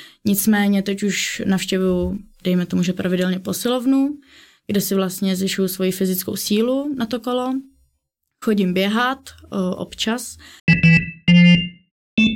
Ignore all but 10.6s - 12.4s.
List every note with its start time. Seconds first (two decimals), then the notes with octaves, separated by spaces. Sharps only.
10.68 E3
10.83 E3
11.28 F3
12.18 A3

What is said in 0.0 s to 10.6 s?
Nicméně teď už navštěvuju, dejme tomu, že pravidelně posilovnu, kde si vlastně zvyšuju svoji fyzickou sílu na to kolo. Chodím běhat uh, občas